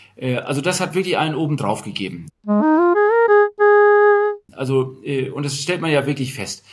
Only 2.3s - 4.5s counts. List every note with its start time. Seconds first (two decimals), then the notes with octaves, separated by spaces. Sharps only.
2.46 G#3
2.62 D#4
2.79 F4
2.95 G#4
3.12 A#4
3.28 G#4
3.60 G#4